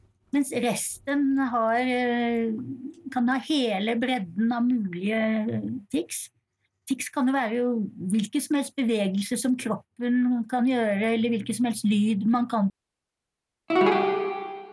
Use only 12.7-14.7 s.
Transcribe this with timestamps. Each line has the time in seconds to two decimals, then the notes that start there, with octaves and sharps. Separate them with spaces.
13.70 E4
13.75 F#4
13.81 G3
13.86 G#4
13.92 G4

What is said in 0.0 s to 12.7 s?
Mens resten har, eh, kan ha hele bredden av mulige tics. Tics kan jo være hvilken som helst bevegelse som kroppen kan gjøre, eller hvilken som helst lyd man kan